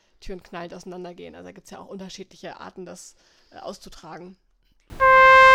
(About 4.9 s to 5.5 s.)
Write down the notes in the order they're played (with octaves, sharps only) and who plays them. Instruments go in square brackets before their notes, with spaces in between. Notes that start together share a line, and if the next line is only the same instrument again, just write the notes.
[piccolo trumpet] C5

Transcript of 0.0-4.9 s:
Türen knallt auseinandergehen. Also da gibt es ja auch unterschiedliche Arten, das äh, auszutragen.